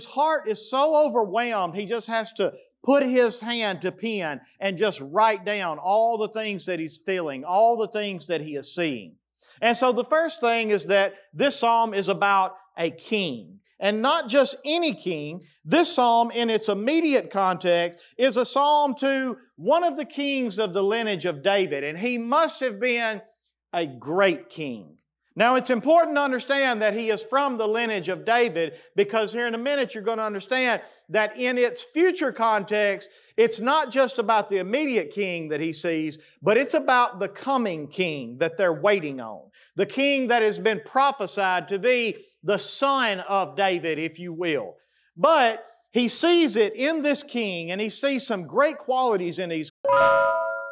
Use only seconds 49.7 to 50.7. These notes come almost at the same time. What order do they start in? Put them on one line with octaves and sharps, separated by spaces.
C#5 B5 D#6 F6 E5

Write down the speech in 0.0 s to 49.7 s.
heart is so overwhelmed, he just has to put his hand to pen and just write down all the things that he's feeling, all the things that he is seeing. And so the first thing is that this psalm is about a king. And not just any king. This psalm, in its immediate context, is a psalm to one of the kings of the lineage of David. And he must have been a great king. Now, it's important to understand that he is from the lineage of David because here in a minute you're going to understand that in its future context, it's not just about the immediate king that he sees, but it's about the coming king that they're waiting on. The king that has been prophesied to be the son of David, if you will. But he sees it in this king and he sees some great qualities in his